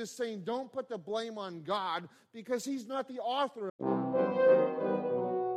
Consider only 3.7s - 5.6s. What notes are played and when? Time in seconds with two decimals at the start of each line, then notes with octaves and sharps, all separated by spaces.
3.80 C2 C3 E3
4.13 F#2 E3 G3 B3 C5
4.46 D#2 D#3 F#3 C4
4.77 E2 D#3 G3 B3 B4
5.11 B2 F#3 B3 F#4